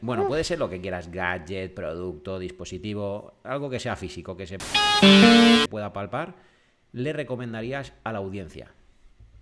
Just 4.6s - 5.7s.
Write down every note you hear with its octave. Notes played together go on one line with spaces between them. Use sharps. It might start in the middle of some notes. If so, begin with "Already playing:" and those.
G#4
D3 G3
A#3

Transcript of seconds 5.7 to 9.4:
pueda palpar le recomendarías a la audiencia?